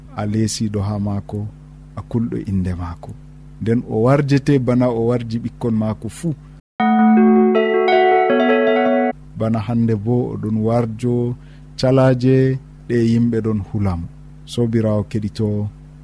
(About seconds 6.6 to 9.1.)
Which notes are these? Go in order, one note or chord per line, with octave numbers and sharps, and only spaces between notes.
A3 F#5
A3
F#4
F#4
A4 E5
F#4
F#5
F#4 E5
A4
B3 C#5
E5
A4 C#5
B3 E5
F#5
B3 E5